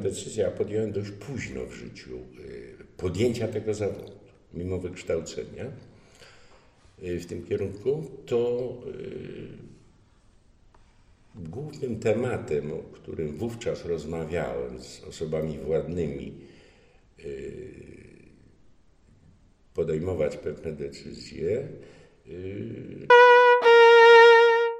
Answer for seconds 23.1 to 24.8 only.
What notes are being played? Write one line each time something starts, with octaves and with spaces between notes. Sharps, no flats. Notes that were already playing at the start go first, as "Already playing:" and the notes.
Already playing: B4
A#4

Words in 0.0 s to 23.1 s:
decyzję, a podjąłem dość późno w życiu, y, podjęcia tego zawodu, mimo wykształcenia w tym kierunku, to głównym tematem, o którym wówczas rozmawiałem z osobami władnymi, podejmować pewne decyzje, yy,